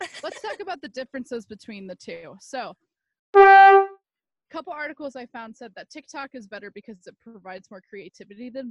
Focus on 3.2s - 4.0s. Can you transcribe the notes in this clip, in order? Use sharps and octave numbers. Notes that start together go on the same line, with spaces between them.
G4